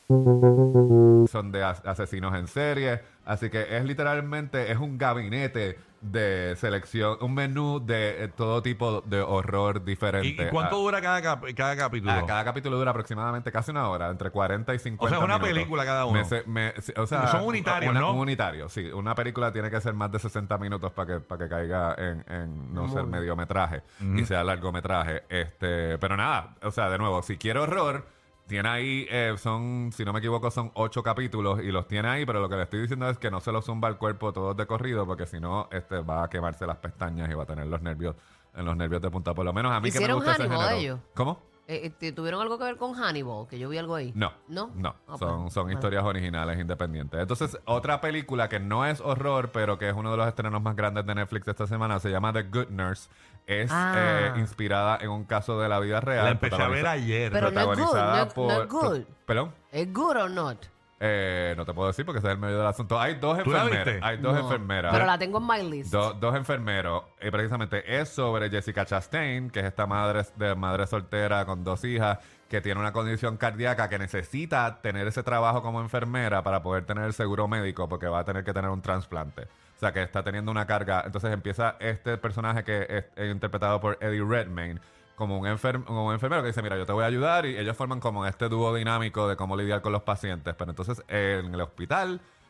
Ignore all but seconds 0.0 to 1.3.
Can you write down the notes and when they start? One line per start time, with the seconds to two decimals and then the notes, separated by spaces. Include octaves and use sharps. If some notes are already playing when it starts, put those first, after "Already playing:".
0.10 C3
0.26 B2
0.42 B2
0.57 C3
0.74 B2
0.89 A#2